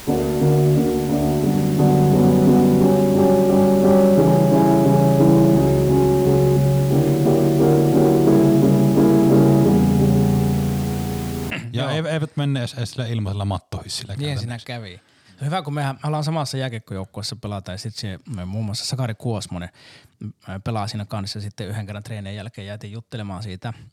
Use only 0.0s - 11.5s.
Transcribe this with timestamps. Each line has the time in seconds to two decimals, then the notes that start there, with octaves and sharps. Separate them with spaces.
0.07 D2 D3 A#3 D4 F#4
0.41 D2 D3 A#3 D4 F#4
0.75 D2 D3 A#3 D4 F#4
1.09 D2 D3 A#3 D4 F#4
1.43 F#2 D3 G3 B3 F#4
1.77 F#2 D3 G3 B3 F#4
2.12 F#2 D3 G3 B3 F#4
2.46 F#2 D3 G3 B3 F#4
2.80 G2 F#3 C#4 G4
3.14 G2 F#3 C#4 G4
3.49 G2 F#3 C#4 G4
3.82 G2 F#3 C#4 G4
4.16 C#3 E3 G3 C#4 E4
4.51 C#3 E3 G3 C#4 E4
4.85 C#3 E3 G3 C#4 E4
5.19 C#3 E3 G3 C#4 E4
5.53 C#2 C#3 F#3 C#4 F#4
5.88 C#2 C#3 F#3 C#4 F#4
6.22 C#2 C#3 F#3 C#4 F#4
6.56 C#2 C#3 F#3 C#4 F#4
6.90 D3 F#3 A#3 E4 G4
7.24 D3 F#3 A#3 E4 G4
7.59 D3 F#3 A#3 E4 G4
7.92 D3 F#3 A#3 E4 G4
8.27 C#3 G3 A#3 E4
8.61 C#3 G3 A#3 E4
8.95 C#3 G3 A#3 E4
9.30 C#3 G3 A#3 E4
9.64 E2 C#3 G3
9.99 C#3 G3